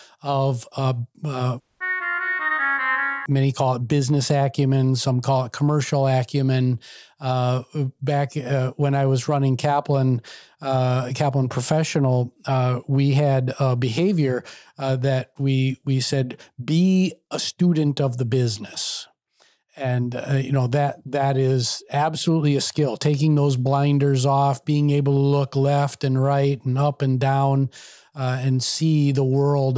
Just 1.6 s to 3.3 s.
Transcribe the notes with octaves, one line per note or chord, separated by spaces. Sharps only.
F#4
F4
F#4
D#4
D#4
C#4
C4
C#4